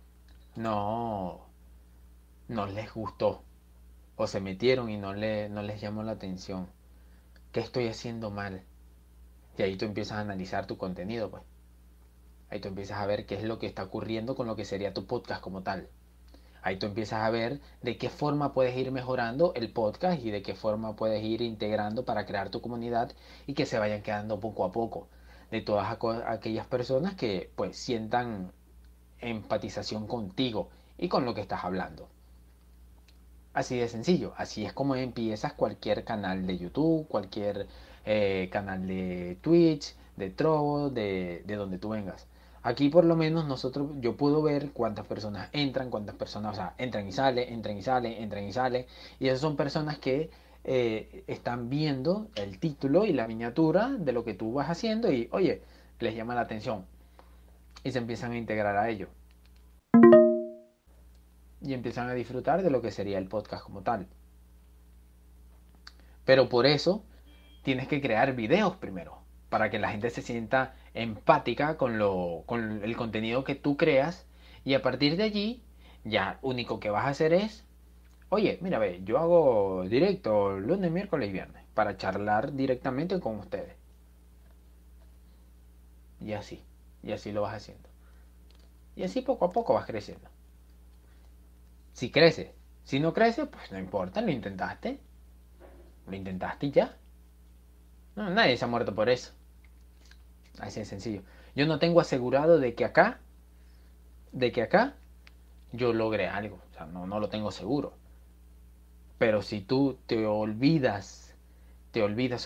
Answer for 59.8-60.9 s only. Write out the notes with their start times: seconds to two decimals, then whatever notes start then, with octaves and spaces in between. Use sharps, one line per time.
59.94 A#3
60.03 F4
60.12 D#5